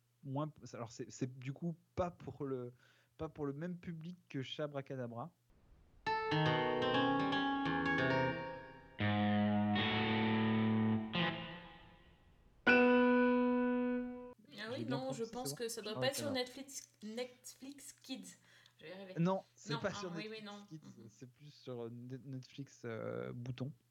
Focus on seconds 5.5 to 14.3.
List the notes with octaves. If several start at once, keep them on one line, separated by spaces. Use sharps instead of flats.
A4
D#3
B2
C4
C#4
G3
C#4
E2
C#5
C3
A#4
G#2
A2 F#4
E3 F3
B3 F#6 D7 E7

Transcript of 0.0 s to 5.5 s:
moins. Alors c'est, c'est du coup pas pour le pas pour le même public que Chabracadabra.